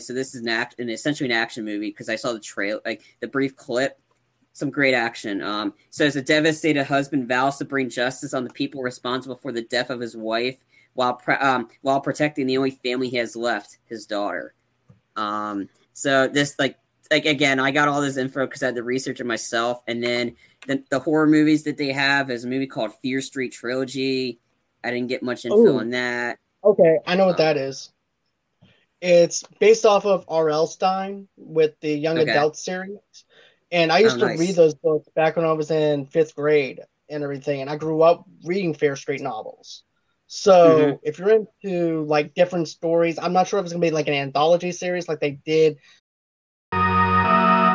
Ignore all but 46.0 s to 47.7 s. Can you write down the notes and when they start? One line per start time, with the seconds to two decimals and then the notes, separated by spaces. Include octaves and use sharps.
46.72 F#2 A#4 D#6
47.24 F#3 A#3 E5 D#6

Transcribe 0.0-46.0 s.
So this is an act, an essentially an action movie because I saw the trail, like the brief clip. Some great action. Um, so as a devastated husband vows to bring justice on the people responsible for the death of his wife, while pre- um, while protecting the only family he has left, his daughter. Um, so this like like again, I got all this info because I had to research it myself, and then the, the horror movies that they have is a movie called Fear Street Trilogy. I didn't get much info Ooh. on that. Okay, I know what that is. It's based off of R.L. Stine with the Young okay. Adult series. And I used oh, to nice. read those books back when I was in fifth grade and everything. And I grew up reading Fear Street novels. So mm-hmm. if you're into like different stories, I'm not sure if it's gonna be like an anthology series like they did